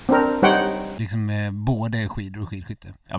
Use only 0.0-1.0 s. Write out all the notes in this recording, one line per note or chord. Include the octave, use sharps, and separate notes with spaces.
C4 D4 A#4
G3 D#4 C5 C#5 F#5 G5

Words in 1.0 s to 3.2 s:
liksom eh, både skidor och skidskytte. ja,